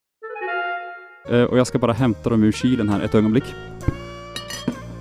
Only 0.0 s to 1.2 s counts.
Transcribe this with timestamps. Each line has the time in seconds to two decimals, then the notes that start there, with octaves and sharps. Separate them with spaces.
0.23 A4
0.29 B4
0.35 G#5
0.41 F#4
0.47 F5